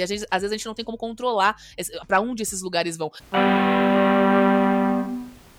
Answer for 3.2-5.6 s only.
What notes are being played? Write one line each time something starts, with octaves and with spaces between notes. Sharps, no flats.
G3 B3 D5 F#5